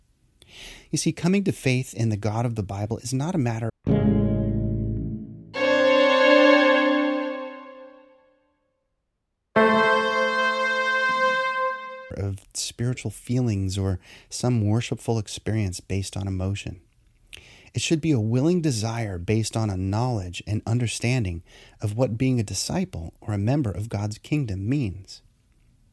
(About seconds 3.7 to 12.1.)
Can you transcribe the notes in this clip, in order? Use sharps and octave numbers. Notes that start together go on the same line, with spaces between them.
A1 C#3 G#3
C4 D4 C5 C#5
A3 C5